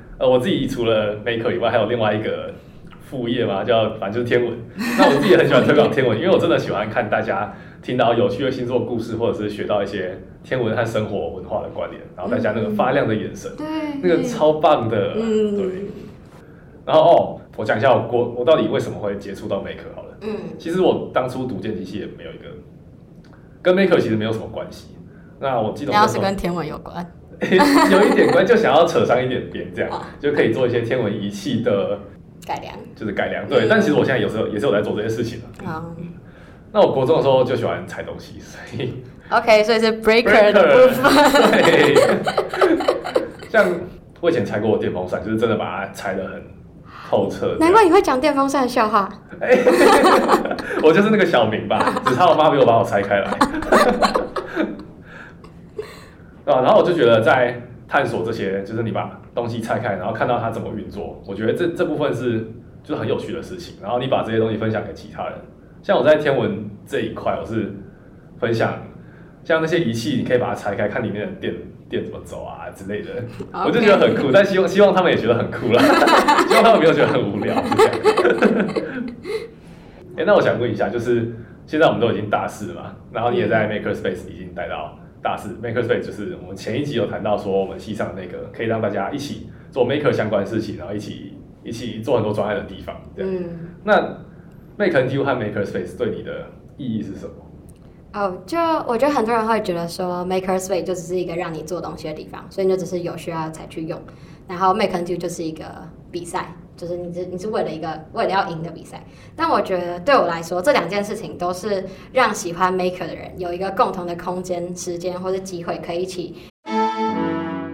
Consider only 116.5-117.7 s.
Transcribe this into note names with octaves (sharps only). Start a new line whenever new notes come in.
A3 E4 A4
F#2 E3